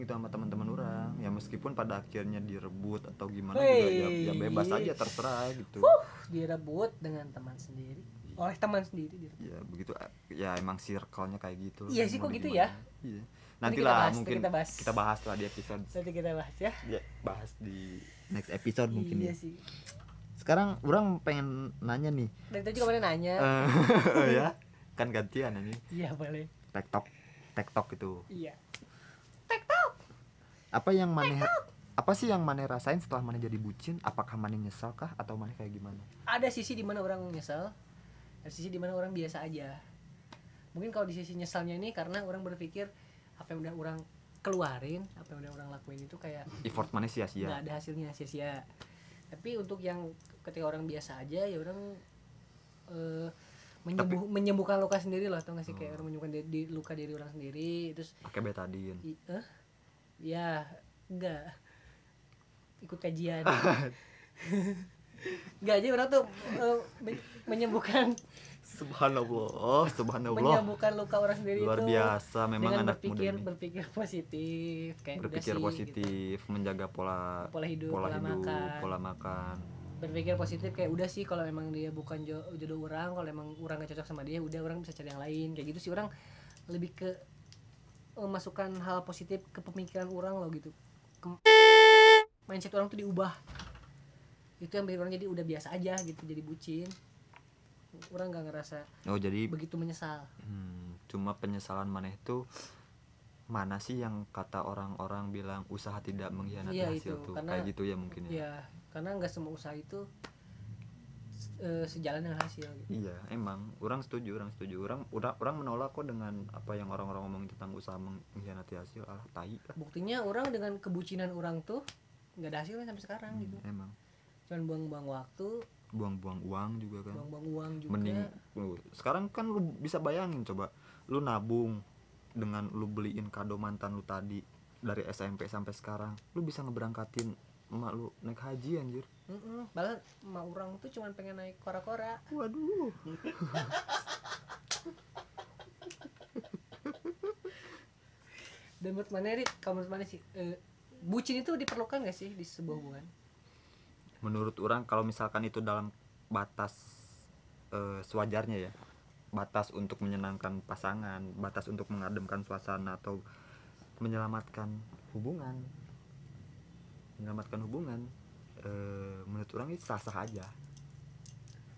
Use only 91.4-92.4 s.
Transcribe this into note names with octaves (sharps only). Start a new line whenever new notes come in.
A4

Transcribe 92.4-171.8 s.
mindset orang tuh diubah itu yang bikin orang jadi udah biasa aja gitu jadi bucin. Orang gak ngerasa oh jadi begitu menyesal. Hmm, cuma penyesalan maneh itu mana sih yang kata orang-orang bilang usaha tidak mengkhianati Iya, hasil itu. tuh? Karena- kayak gitu ya mungkin ya? ya karena nggak semua usaha itu eh, sejalan dengan hasil gitu. iya emang. Orang setuju orang setuju. Orang orang orang menolak kok dengan apa yang orang-orang ngomong tentang usaha mengkhianati hasil. Ah tai lah. Buktinya orang dengan kebucinan orang tuh nggak ada hasilnya sampai sekarang Hmm, gitu. emang cuman buang-buang waktu. Buang-buang uang juga kan. Buang-buang uang juga. Mending lu sekarang kan lu bisa bayangin coba lu nabung dengan lu beliin kado mantan lu tadi dari SMP sampai sekarang lu bisa ngeberangkatin emak lu naik haji anjir. Mm-mm. malah emak orang tuh cuman pengen naik kora-kora. Waduh. Dan menurut mana kalau menurut mana sih? Eh, bucin itu diperlukan gak sih di sebuah hubungan menurut orang kalau misalkan itu dalam batas eh, sewajarnya ya batas untuk menyenangkan pasangan batas untuk mengademkan suasana atau menyelamatkan hubungan menyelamatkan hubungan eh, menurut orang itu sah sah aja.